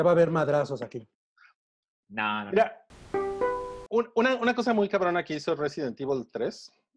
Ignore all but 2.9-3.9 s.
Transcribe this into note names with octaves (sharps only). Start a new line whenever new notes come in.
G4
B4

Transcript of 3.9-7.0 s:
un- una, una cosa muy cabrona que hizo Resident Evil 3